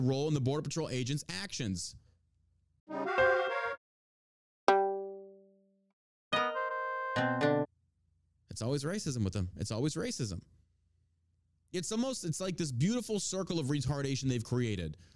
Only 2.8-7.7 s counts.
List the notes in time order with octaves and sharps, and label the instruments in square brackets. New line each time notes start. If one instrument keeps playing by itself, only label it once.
[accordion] C#3 G3 D#4
F#4 G4 F5
[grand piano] C5
[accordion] A#4 C#5 F5
[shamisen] G3
[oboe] B3 [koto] A#4 D#5
[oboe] C5
C5
[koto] B2 C4
D3 D4